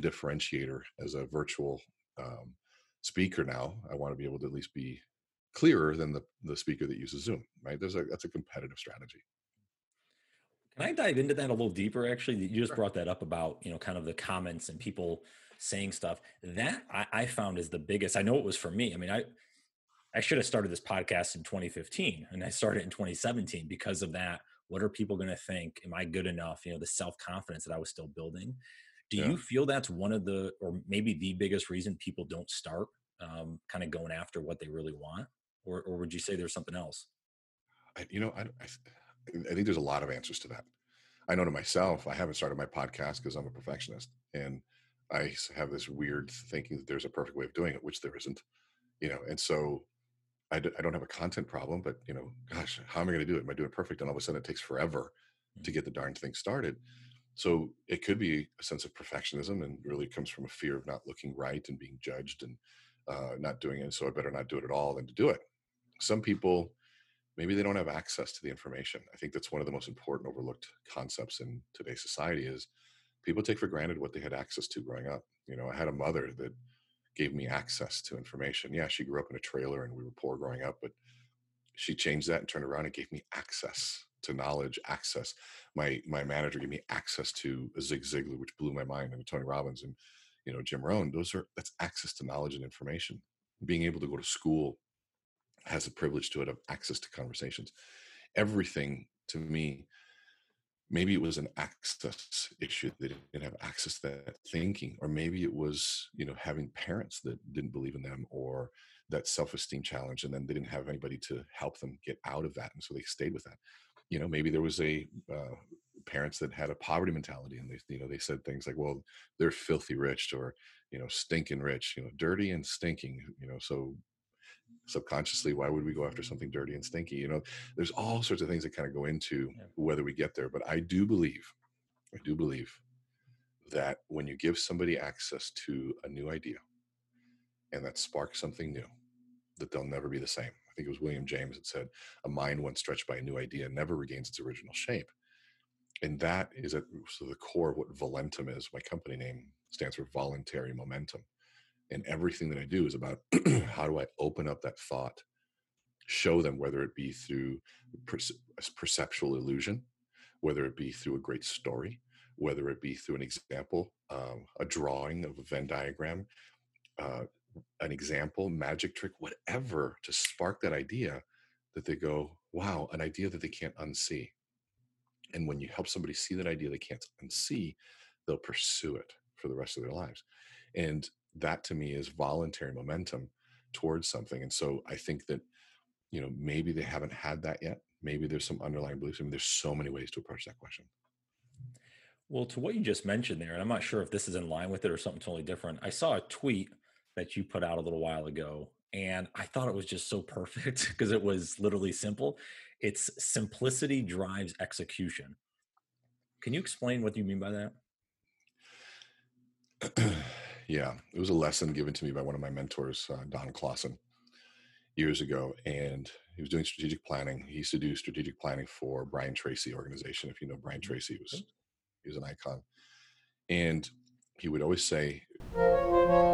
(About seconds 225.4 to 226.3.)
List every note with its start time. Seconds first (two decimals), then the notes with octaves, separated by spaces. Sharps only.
225.54 F3 A#4
225.71 C#5
225.78 F3
225.90 C5
226.02 F3
226.08 C#5